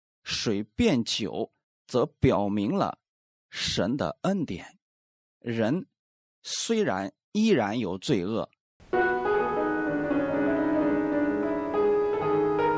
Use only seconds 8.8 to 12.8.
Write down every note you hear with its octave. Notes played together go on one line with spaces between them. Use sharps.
B3 F#4
G#4
A4
B3 G#4
D#4
D#3 D4
D4
C#4
D#4
G#3 D4
E4
D#4
D#4
G#3 D4
D4
G#3
E4
G#3 G#4
A4
D#3 G#4
A#4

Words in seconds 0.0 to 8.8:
水变酒，则表明了神的恩典。人虽然依然有罪恶，